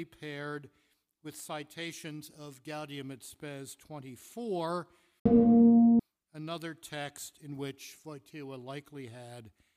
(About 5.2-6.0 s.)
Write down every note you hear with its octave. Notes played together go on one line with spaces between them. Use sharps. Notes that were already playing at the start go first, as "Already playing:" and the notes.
A#3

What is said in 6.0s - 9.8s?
another text in which Wojtyła likely had